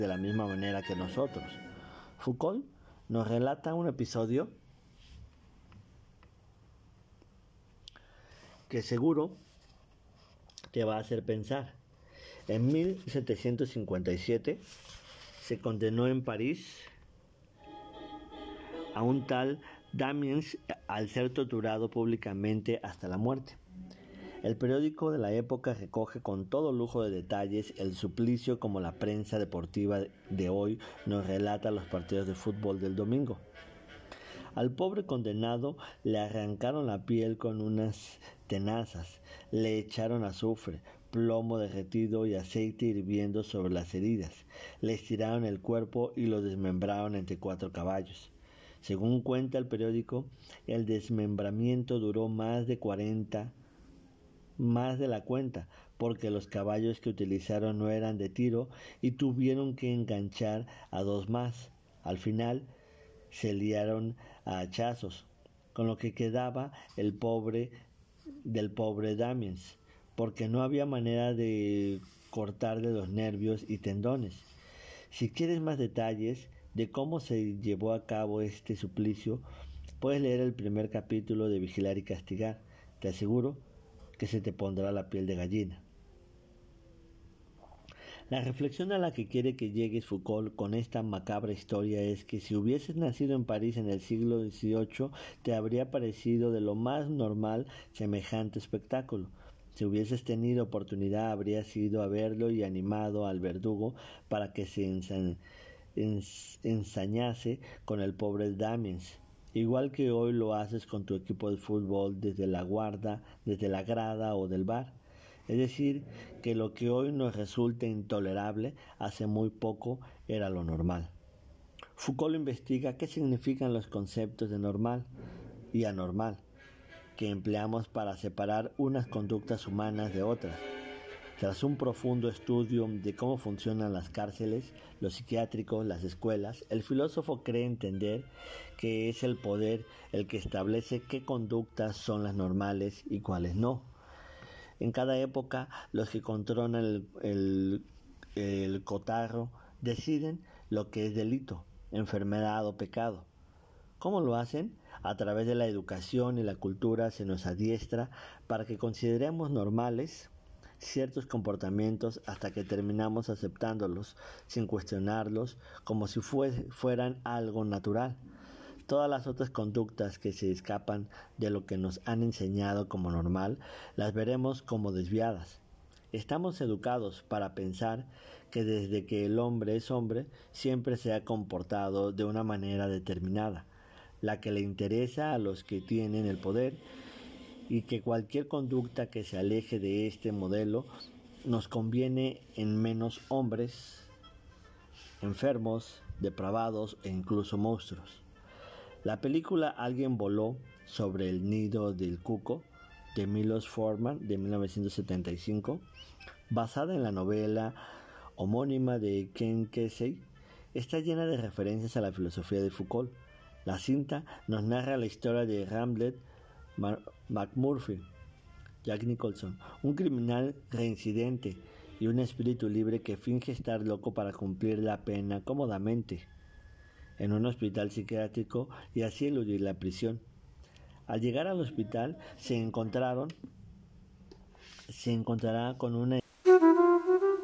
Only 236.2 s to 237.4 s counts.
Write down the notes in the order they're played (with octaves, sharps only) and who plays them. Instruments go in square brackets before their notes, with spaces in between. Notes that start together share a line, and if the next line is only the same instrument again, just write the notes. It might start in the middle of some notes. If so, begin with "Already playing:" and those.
[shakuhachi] F#4
E4
F4
F#4
G4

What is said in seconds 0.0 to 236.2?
de la misma manera que nosotros. Foucault nos relata un episodio que seguro te va a hacer pensar. En 1757 se condenó en París a un tal Damiens al ser torturado públicamente hasta la muerte. El periódico de la época recoge con todo lujo de detalles el suplicio como la prensa deportiva de hoy nos relata los partidos de fútbol del domingo. Al pobre condenado le arrancaron la piel con unas tenazas, le echaron azufre, plomo derretido y aceite hirviendo sobre las heridas, le estiraron el cuerpo y lo desmembraron entre cuatro caballos. Según cuenta el periódico, el desmembramiento duró más de 40 más de la cuenta, porque los caballos que utilizaron no eran de tiro y tuvieron que enganchar a dos más. Al final se liaron a hachazos, con lo que quedaba el pobre del pobre Damiens, porque no había manera de cortarle los nervios y tendones. Si quieres más detalles de cómo se llevó a cabo este suplicio, puedes leer el primer capítulo de Vigilar y Castigar. Te aseguro que se te pondrá la piel de gallina. La reflexión a la que quiere que llegues Foucault con esta macabra historia es que si hubieses nacido en París en el siglo XVIII te habría parecido de lo más normal semejante espectáculo. Si hubieses tenido oportunidad habrías ido a verlo y animado al verdugo para que se ensañase con el pobre Damiens igual que hoy lo haces con tu equipo de fútbol desde la guarda, desde la grada o del bar. Es decir, que lo que hoy nos resulta intolerable hace muy poco era lo normal. Foucault investiga qué significan los conceptos de normal y anormal que empleamos para separar unas conductas humanas de otras. Tras un profundo estudio de cómo funcionan las cárceles, los psiquiátricos, las escuelas, el filósofo cree entender que es el poder el que establece qué conductas son las normales y cuáles no. En cada época, los que controlan el, cotarro deciden lo que es delito, enfermedad o pecado. ¿Cómo lo hacen? A través de la educación y la cultura se nos adiestra para que consideremos normales ciertos comportamientos hasta que terminamos aceptándolos sin cuestionarlos como si fueran algo natural. Todas las otras conductas que se escapan de lo que nos han enseñado como normal las veremos como desviadas. Estamos educados para pensar que desde que el hombre es hombre siempre se ha comportado de una manera determinada, la que le interesa a los que tienen el poder y que cualquier conducta que se aleje de este modelo nos conviene en menos hombres enfermos, depravados e incluso monstruos. La película Alguien voló sobre el nido del cuco de Milos Forman de 1975, basada en la novela homónima de Ken Kesey, está llena de referencias a la filosofía de Foucault. La cinta nos narra la historia de Hamlet McMurphy, Jack Nicholson, un criminal reincidente y un espíritu libre que finge estar loco para cumplir la pena cómodamente en un hospital psiquiátrico y así eludir la prisión. Al llegar al hospital se encontraron se encontrará con una